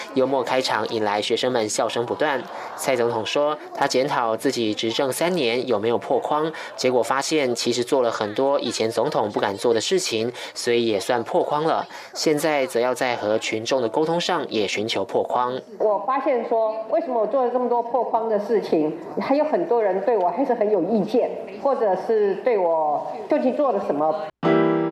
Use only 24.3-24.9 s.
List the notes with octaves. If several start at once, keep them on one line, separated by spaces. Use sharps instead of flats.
E3 G3 A#3 E4 G4